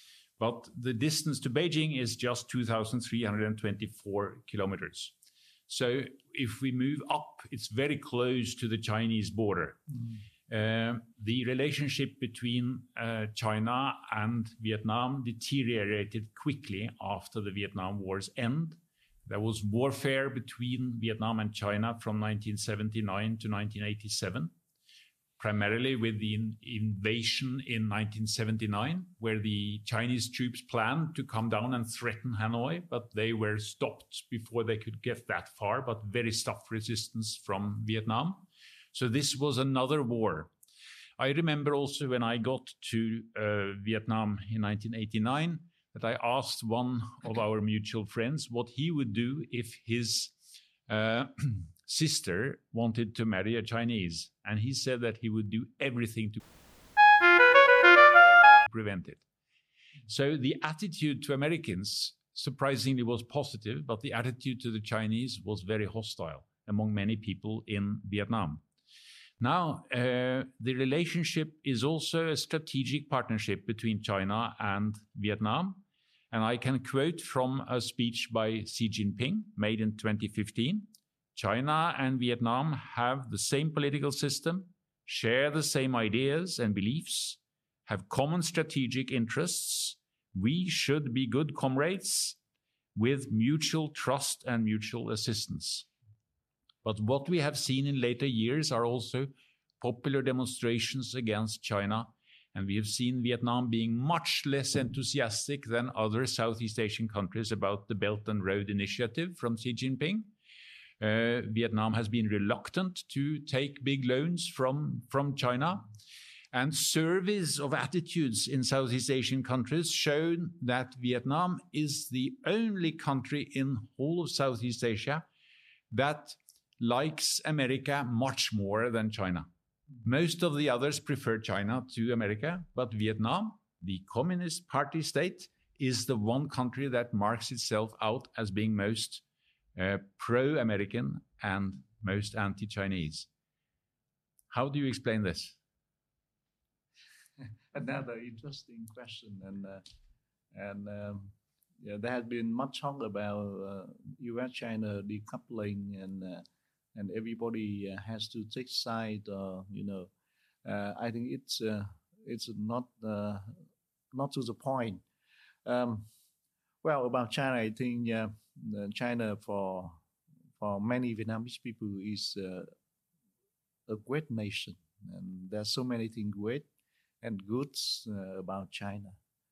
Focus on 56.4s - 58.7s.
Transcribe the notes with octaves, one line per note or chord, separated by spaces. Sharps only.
G#5
F4
B4
C#5
B4
F4
D5
F5
G#5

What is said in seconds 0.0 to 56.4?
But the distance to Beijing is just 2,324 kilometers. So if we move up, it's very close to the Chinese border. Mm. Uh, the relationship between uh, China and Vietnam deteriorated quickly after the Vietnam War's end. There was warfare between Vietnam and China from 1979 to 1987 primarily with the in invasion in 1979, where the Chinese troops planned to come down and threaten Hanoi, but they were stopped before they could get that far, but very tough resistance from Vietnam. So this was another war. I remember also when I got to uh, Vietnam in 1989 that I asked one of our mutual friends what he would do if his uh, sister wanted to marry a Chinese, and he said that he would do everything to